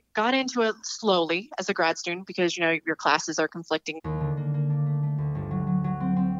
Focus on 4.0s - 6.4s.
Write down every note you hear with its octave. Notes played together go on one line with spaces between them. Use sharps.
D#2
D3
A#3
A#3
D4
A3
A3
D2
G1
F#3
F#3
F#3
C4
C4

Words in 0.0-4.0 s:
got into it slowly as a grad student because you know your classes are conflicting